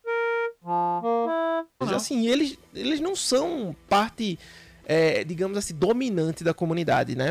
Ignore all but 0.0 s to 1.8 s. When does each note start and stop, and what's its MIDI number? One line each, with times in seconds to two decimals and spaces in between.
0.07 0.45 70
0.64 0.98 53
1.02 1.25 58
1.25 1.59 64